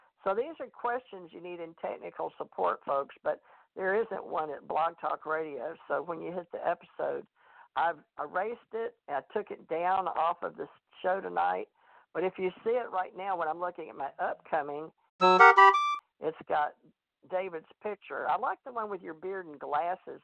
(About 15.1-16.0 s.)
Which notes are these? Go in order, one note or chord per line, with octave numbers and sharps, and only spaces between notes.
F#3 E6
G4 A#4 F#5
G4 B5
D6